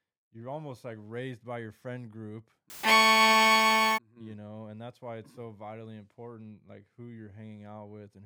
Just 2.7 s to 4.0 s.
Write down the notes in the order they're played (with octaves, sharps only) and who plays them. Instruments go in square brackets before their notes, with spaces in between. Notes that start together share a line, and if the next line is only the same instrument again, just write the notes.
[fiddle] A3 C#6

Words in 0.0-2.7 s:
you're almost like raised by your friend group,